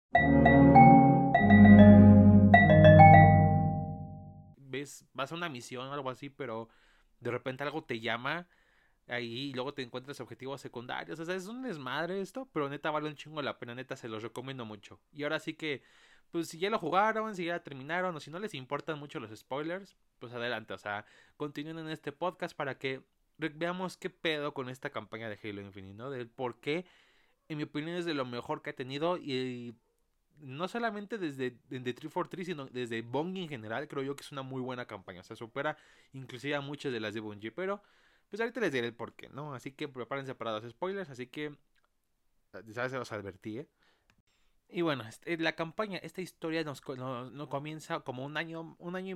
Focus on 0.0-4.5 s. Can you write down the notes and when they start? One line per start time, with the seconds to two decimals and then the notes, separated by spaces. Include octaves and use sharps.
0.14 D#2 C#3 F3 A#3 C#4 F5
0.45 F5
0.75 G5
1.34 G1 G2 F3 G#3 C4 F5
1.50 F5
1.65 F5
1.79 D#5
2.54 G1 F2 D#3 F5
2.70 D#5
2.84 D#5
2.99 G5
3.14 F5